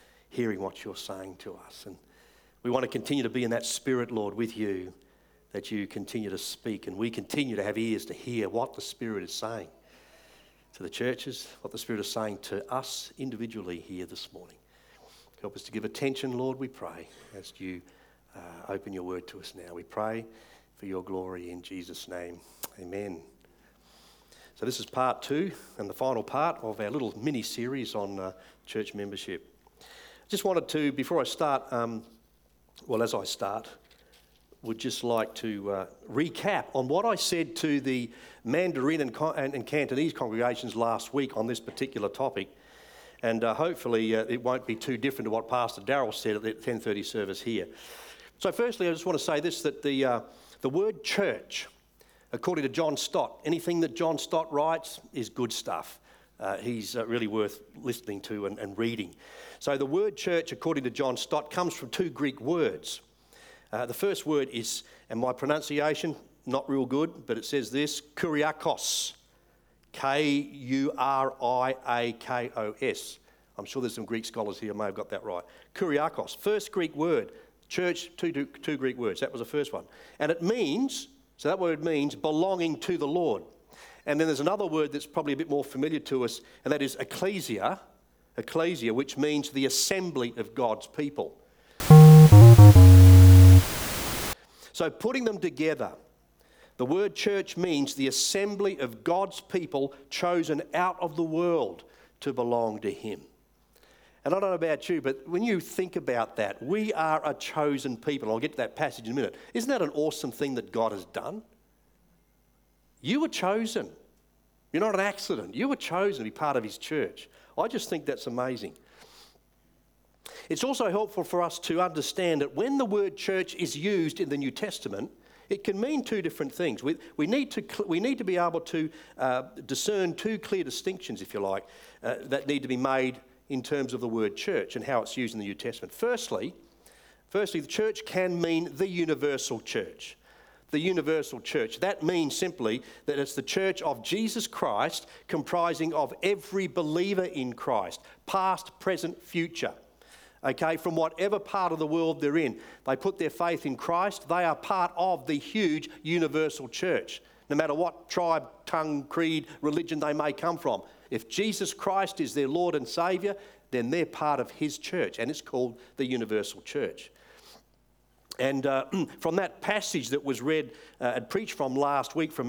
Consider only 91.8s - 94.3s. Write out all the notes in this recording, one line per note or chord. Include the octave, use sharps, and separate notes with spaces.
D#3
G#2
A#2
G#2
F#2